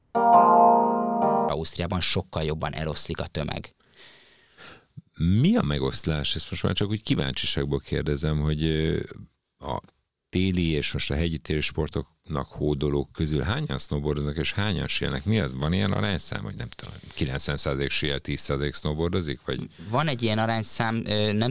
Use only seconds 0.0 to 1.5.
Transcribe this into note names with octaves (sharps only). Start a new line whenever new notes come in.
G3 A#3
F3 G#3
D#3 G3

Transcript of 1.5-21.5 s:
Ausztriában, sokkal jobban eloszlik a tömeg. Mi a megoszlás? Ezt most már csak úgy kíváncsiságból kérdezem, hogy a téli és most a hegyi téli sportoknak hódolók közül hányan snowboardoznak és hányan síelnek? Mi az? Van ilyen arányszám, hogy nem tudom, 90% síel, 10% snowboardozik? Vagy? Van egy ilyen arányszám, nem